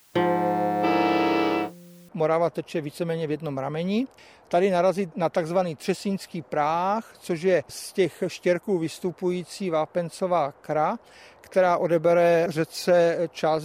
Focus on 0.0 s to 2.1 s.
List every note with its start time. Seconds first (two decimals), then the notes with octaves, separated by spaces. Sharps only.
0.15 G#2 F3
0.84 D3 E4 G#4 A#4